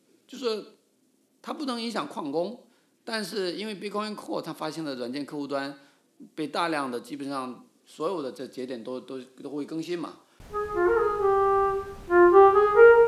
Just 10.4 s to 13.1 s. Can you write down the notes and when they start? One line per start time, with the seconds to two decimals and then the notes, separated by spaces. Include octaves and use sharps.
10.52 G#4
10.76 F4
10.88 A#4
10.98 G#4
11.20 G4
12.10 F4
12.33 G4
12.55 G#4
12.77 A#4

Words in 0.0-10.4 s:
就是它不能影响矿工，但是因为 Bitcoin Core 它发现了软件客户端 被大量的基本上所有的这节点都都都会更新嘛，